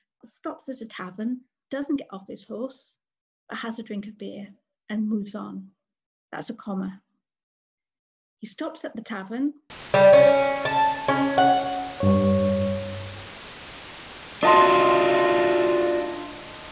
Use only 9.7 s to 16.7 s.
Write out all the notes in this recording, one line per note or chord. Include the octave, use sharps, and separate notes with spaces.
G3
C#4
A5
C#4
F#5
G2 C#5
D4 F4 F#4 D#5 A5 C6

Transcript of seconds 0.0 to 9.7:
stops at a tavern, doesn't get off his horse, but has a drink of beer and moves on. That's a comma. He stops at the tavern,